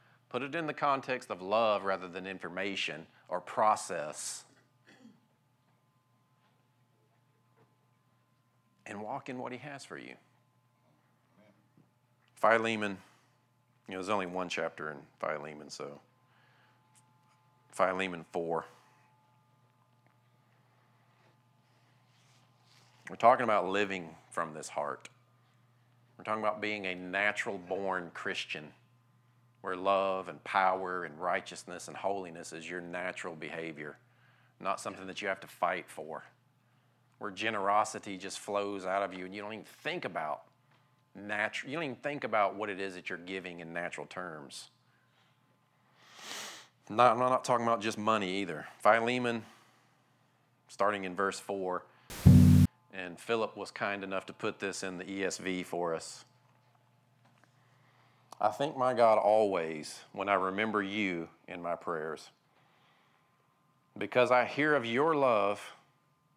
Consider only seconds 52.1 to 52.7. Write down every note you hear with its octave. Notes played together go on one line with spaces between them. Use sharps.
F#2 D3 F#3 B3